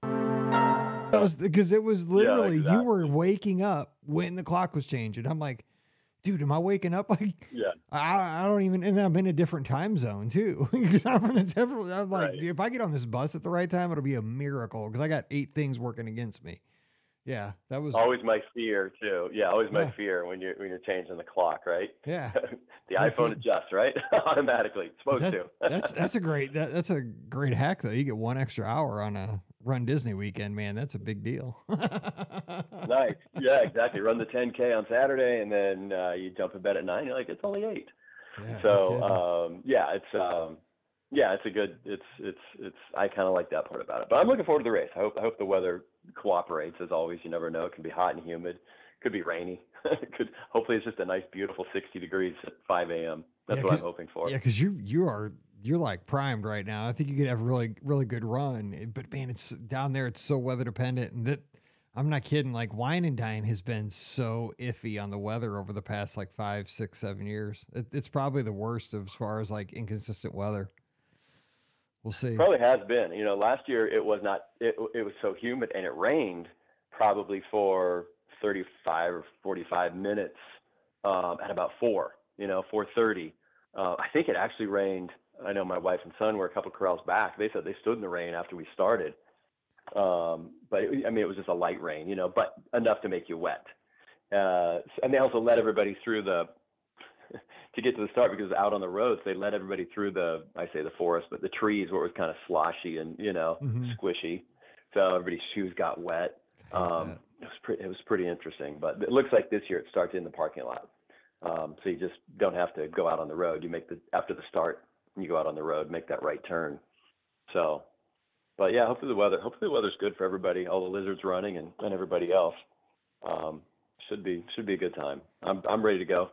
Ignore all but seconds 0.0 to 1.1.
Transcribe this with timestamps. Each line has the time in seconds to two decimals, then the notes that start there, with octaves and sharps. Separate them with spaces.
0.03 C3 A3
0.52 E5 F5 A#5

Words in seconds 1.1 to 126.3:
that was because it was literally you exactly. were waking up when the clock was changing. I'm like, dude, am I waking up like? yeah, I, I don't even, and I'm in a different time zone too. Because I'm from the different. I'm like, Right. if I get on this bus at the right time, it'll be a miracle. Because I got eight things working against me. Yeah, that was. always my fear too. Yeah, always my Yeah. fear when you're when you're changing the clock, right? Yeah, the iPhone adjusts, right? Automatically. It's supposed That- to. that's that's a great that, that's a great hack though. You get one extra hour on a Run Disney weekend, man. That's a big deal. nice. Yeah, exactly. Run the 10K on Saturday, and then uh, you jump in bed at nine. You're like, it's only eight. Yeah, so kidding. um, yeah, it's um, yeah, it's a good. It's it's it's. I kind of like that part about it. But I'm looking forward to the race. I hope I hope the weather cooperates. As always, you never know. It can be hot and humid. Could be rainy. Could hopefully it's just a nice, beautiful 60 degrees at 5 a.m. That's Yeah, what I'm hoping for. Yeah, because you you are you're like primed right now. I think you could have a really really good run. Eh, but man, it's down there. It's so weather dependent, and that I'm not kidding. Like wine and dine has been so iffy on the weather over the past like five, six, seven years. It, it's probably the worst as far as like inconsistent weather. We'll see. Probably has been. You know, last year it was not. It it was so humid and it rained probably for 35 or 45 minutes um, at about four. You know, 4:30. Uh, I think it actually rained. I know my wife and son were a couple corrals back. They said they stood in the rain after we started. Um, but it, I mean, it was just a light rain, you know, but enough to make you wet. Uh, and they also let everybody through the to get to the start because out on the roads they let everybody through the I say the forest, but the trees where it was kind of sloshy and you know Mhm. squishy. So everybody's shoes got wet. Um. It was pretty. It was pretty interesting, but it looks like this year it starts in the parking lot. Um, so you just don't have to go out on the road. You make the after the start, you go out on the road, make that right turn. So, but yeah, hopefully the weather. Hopefully the weather's good for everybody, all the lizards running and, and everybody else. Um, should be should be a good time. I'm I'm ready to go.